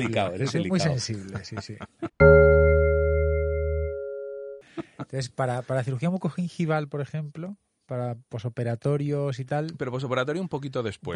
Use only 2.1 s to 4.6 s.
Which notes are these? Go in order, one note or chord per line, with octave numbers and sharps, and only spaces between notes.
D#2 G#4 C#5 F6 C7